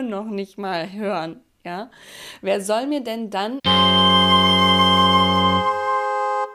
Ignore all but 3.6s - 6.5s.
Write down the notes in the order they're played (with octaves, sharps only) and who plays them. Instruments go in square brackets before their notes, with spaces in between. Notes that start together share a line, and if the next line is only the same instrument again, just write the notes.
[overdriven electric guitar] F#2 [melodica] G#4 C5 [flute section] C6 [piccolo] G7